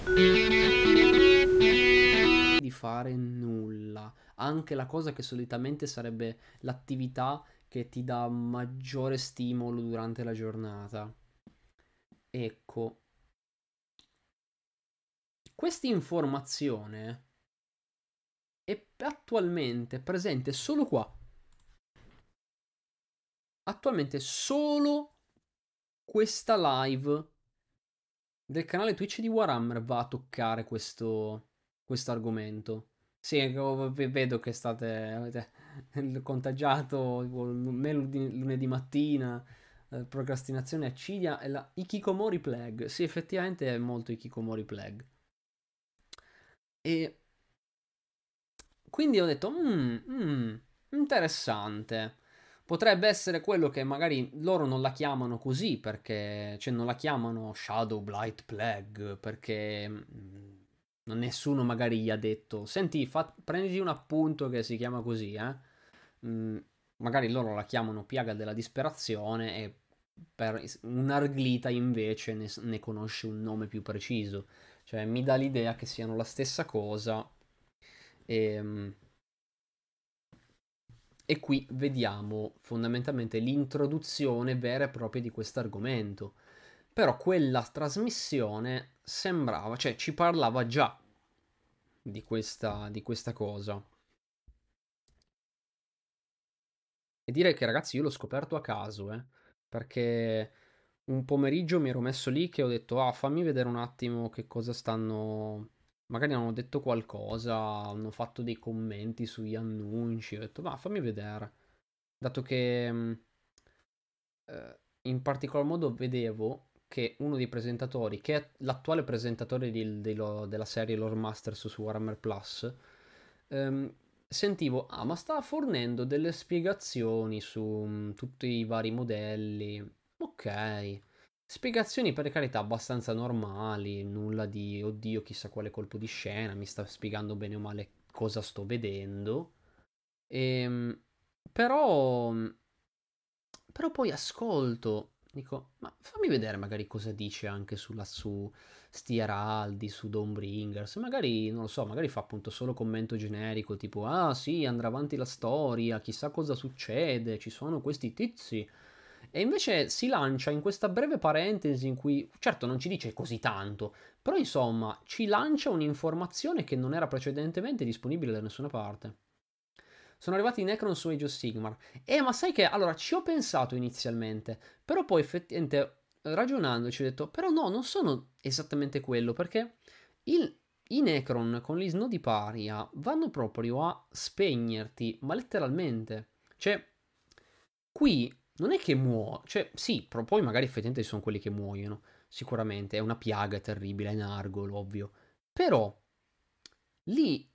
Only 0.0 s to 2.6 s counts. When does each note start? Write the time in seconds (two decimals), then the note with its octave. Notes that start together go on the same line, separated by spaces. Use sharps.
0.07 F#4
0.17 F#3 A4
0.34 A3
0.51 A3
0.63 C#4
0.68 B3 F#4
0.85 A3 E4
0.96 A3
1.02 B3 F#4
1.13 B3
1.19 C#4 F#4
1.62 A3
1.72 B3
2.13 A3
2.23 B3 E4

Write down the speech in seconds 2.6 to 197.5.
di fare nulla. Anche la cosa che solitamente sarebbe l'attività che ti dà maggiore stimolo durante la giornata. Ecco. Questa informazione è attualmente presente solo qua. Attualmente solo questa live del canale Twitch di Warhammer va a toccare questo, argomento. Sì, vedo che state avete contagiato me lunedì mattina, eh, procrastinazione accidia e la Ikikomori Plague. Sì, effettivamente è molto Ikikomori Plague. E quindi ho detto, mm, mm, interessante. Potrebbe essere quello che magari loro non la chiamano così perché, cioè non la chiamano Shadow Blight Plague perché mm, nessuno magari gli ha detto, senti, fa, prenditi un appunto che si chiama così, eh. Mm, magari loro la chiamano piaga della disperazione e per un'arglita invece ne, ne conosce un nome più preciso. Cioè mi dà l'idea che siano la stessa cosa e, ehm, e qui vediamo fondamentalmente l'introduzione vera e propria di questo argomento. Però quella trasmissione sembrava, cioè ci parlava già di questa, di questa cosa. E direi che ragazzi io l'ho scoperto a caso, eh, perché un pomeriggio mi ero messo lì che ho detto, ah fammi vedere un attimo che cosa stanno magari hanno detto qualcosa, hanno fatto dei commenti sugli annunci, ho detto, ma fammi vedere. Dato che mm, eh, in particolar modo vedevo che uno dei presentatori, che è l'attuale presentatore di, di lo, della serie Lore Masters su Warhammer Plus, ehm, sentivo, ah, ma sta fornendo delle spiegazioni su um, tutti i vari modelli. Ok. Spiegazioni per carità abbastanza normali, nulla di oddio chissà quale colpo di scena, mi sta spiegando bene o male cosa sto vedendo. Ehm, però, però poi ascolto, dico, ma fammi vedere magari cosa dice anche sulla, su sti Araldi, su Dawnbringers, magari, non lo so, magari fa appunto solo commento generico, tipo, ah sì, andrà avanti la storia, chissà cosa succede, ci sono questi tizi e invece si lancia in questa breve parentesi in cui, certo non ci dice così tanto, però insomma ci lancia un'informazione che non era precedentemente disponibile da nessuna parte. Sono arrivati i Necron su Age of Sigmar. Eh, ma sai che, allora, ci ho pensato inizialmente, però poi effettivamente, ragionandoci, ho detto, però no, non sono esattamente quello, perché il, i Necron con gli snodi paria vanno proprio a spegnerti, ma letteralmente. Cioè, qui non è che muoiono, cioè sì, però poi magari effettivamente sono quelli che muoiono, sicuramente, è una piaga terribile, è Nargol, ovvio, però lì